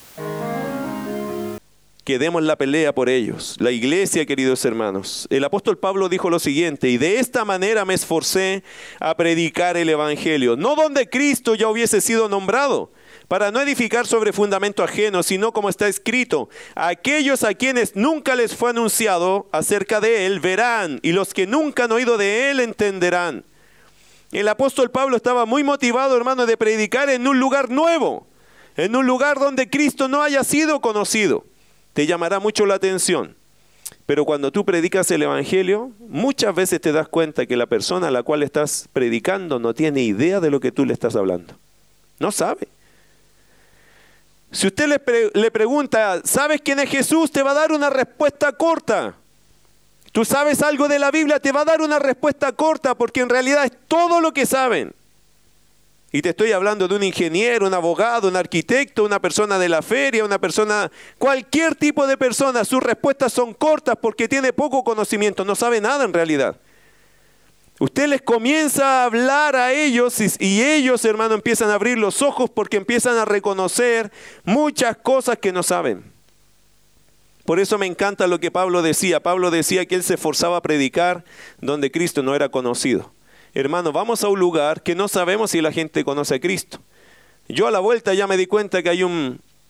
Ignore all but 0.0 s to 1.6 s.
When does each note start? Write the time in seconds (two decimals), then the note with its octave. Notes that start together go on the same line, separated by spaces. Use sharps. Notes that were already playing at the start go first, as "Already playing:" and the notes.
0.18 D#3 G#3
0.39 C#2 A#3
0.54 C4
0.61 C3 C#4
0.83 C#2 D#4
1.06 G#3 F4
1.28 G#2 F4